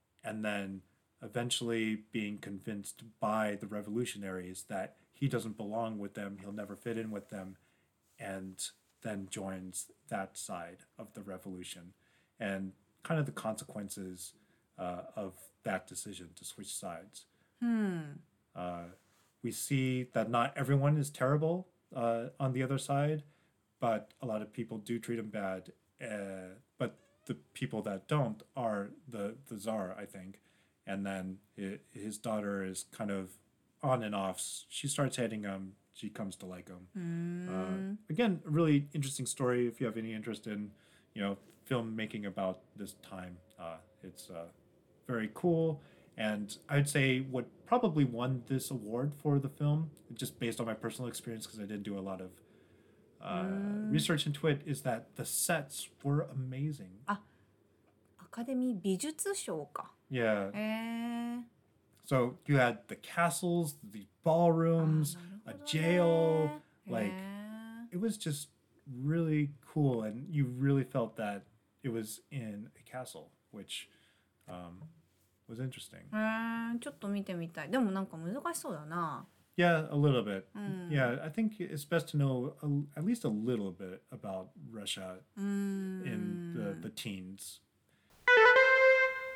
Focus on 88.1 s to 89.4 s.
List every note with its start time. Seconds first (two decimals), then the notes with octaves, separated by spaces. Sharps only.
88.28 B4
88.37 A4
88.45 B4
88.56 C5